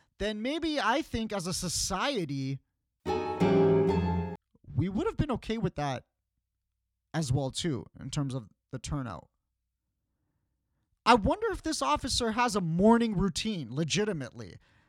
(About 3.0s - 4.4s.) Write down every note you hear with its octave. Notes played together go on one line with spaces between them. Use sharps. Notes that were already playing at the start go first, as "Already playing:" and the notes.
D#4 F#4 A4 G#5
G#2 E3 F#3 C#4 G4 G#4
F2 G#4 A5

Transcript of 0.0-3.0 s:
then maybe I think as a society,